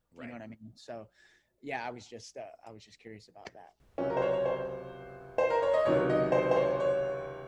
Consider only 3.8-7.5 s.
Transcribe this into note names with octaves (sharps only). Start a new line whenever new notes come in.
C#2 C3 F#3 C#4
A#4
C5
C#5
C#5
C5
C5
A#4
C#5
D#5
C#2 C3 D#3 F#3 C#5
D#5
C5
C5
C#5
C#5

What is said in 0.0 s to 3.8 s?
You right. know what I mean? So yeah, I was just uh, I was just curious about that.